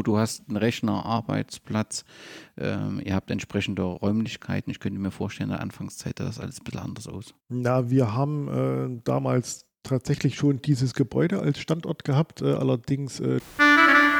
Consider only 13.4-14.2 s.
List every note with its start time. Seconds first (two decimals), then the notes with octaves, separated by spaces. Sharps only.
13.60 D4
13.77 E4
13.88 C#4
13.94 D4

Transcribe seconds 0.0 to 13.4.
Du hast einen Rechner, Arbeitsplatz, ähm, ihr habt entsprechende Räumlichkeiten. Ich könnte mir vorstellen, in der Anfangszeit sah das alles ein bisschen anders aus. Na, wir haben äh, damals tatsächlich schon dieses Gebäude als Standort gehabt, äh, allerdings äh,